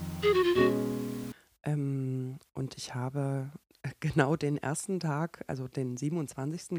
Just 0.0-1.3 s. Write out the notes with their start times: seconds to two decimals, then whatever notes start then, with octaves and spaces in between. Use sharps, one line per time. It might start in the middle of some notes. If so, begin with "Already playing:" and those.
Already playing: F2 D#3
0.23 G#4
0.34 F#4
0.44 F4
0.55 B2 G#3 C#4 F#4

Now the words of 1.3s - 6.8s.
Ähm, und ich habe genau den ersten Tag, also den 27.